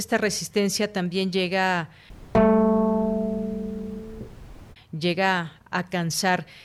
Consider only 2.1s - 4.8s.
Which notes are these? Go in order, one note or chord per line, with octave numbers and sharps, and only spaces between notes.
G3 A3